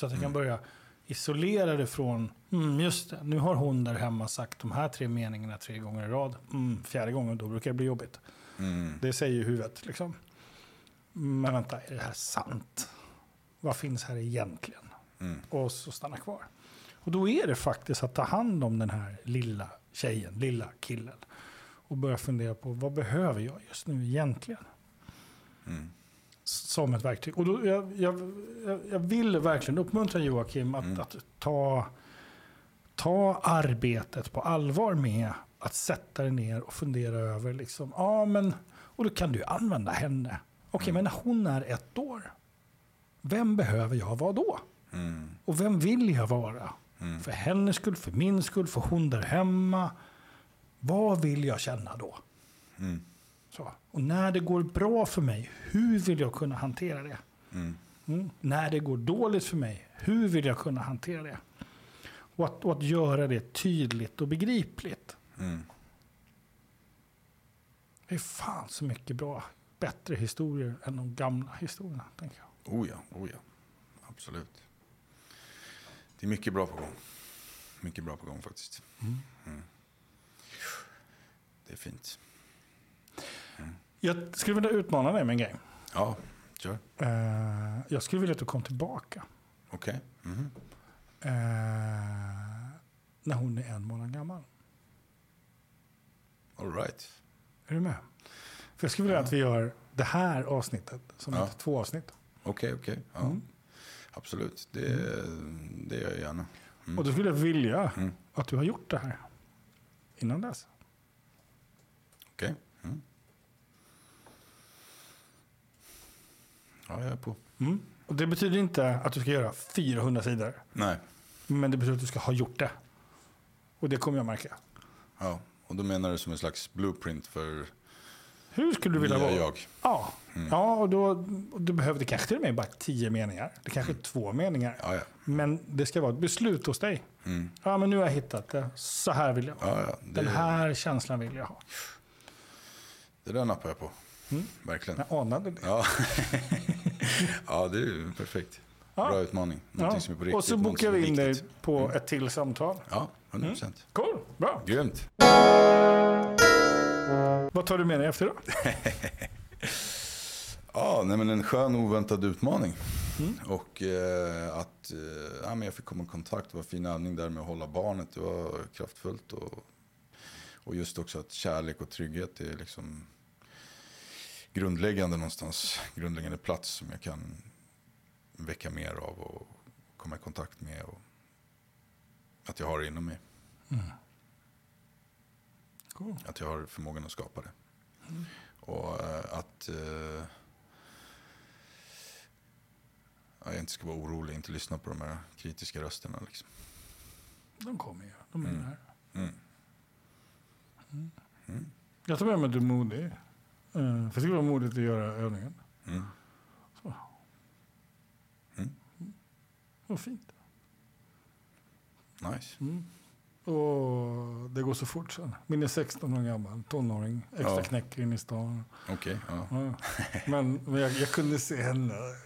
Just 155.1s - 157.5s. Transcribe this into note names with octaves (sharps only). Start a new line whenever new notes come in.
E3 G#3 B3 C#4
D2 E4 A#4
C#3